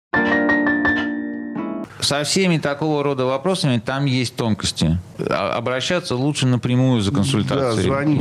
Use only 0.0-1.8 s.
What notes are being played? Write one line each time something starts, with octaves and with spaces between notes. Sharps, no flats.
G3 A#3 D4 F4 A6
A#6
A#6
A6
A6
G#3 C#4 E4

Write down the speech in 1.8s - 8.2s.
Со всеми такого рода вопросами там есть тонкости. А, обращаться лучше напрямую за консультацией. Да, звоните.